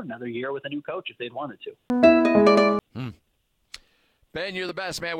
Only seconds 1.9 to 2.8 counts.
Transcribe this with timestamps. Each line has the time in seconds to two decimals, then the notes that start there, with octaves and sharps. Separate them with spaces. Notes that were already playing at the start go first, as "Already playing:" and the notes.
Already playing: B3
2.03 E4 E5
2.25 D#5
2.35 G#3
2.46 D5
2.57 D5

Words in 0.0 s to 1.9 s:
another year with a new coach if they'd wanted to.